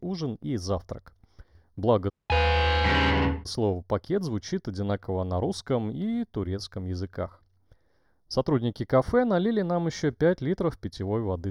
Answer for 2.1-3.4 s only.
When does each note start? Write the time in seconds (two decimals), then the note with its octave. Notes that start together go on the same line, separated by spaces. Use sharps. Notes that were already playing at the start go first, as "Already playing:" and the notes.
2.30 D#2 B4 C5 F5 G#5
2.85 G2 C#3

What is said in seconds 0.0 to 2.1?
ужин и завтрак. Благо